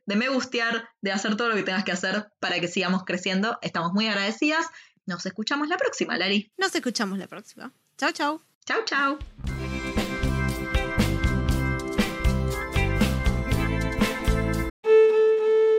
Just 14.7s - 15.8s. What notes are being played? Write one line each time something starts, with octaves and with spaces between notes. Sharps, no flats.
A4
A4
A4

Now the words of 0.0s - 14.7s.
de me gustear, de hacer todo lo que tengas que hacer para que sigamos creciendo. Estamos muy agradecidas. Nos escuchamos la próxima, Lari. Nos escuchamos la próxima. Chao, chao. Chao, chao.